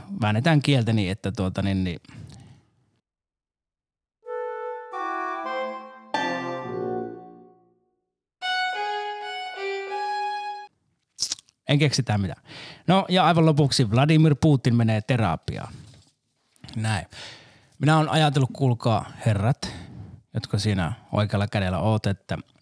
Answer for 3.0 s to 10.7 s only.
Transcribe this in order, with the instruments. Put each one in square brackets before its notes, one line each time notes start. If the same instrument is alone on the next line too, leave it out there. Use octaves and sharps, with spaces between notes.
[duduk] A4 [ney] B4
[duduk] E4 [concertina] F#4 D6 [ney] G5
[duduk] A3 [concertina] C5 C6
[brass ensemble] C3 F3 [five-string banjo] G4 A5
[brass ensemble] A#1 F#4
[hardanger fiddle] F#5
G#4
F#5
G4
G#5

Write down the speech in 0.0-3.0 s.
väännetään kieltä niin, että tuota, niin, niin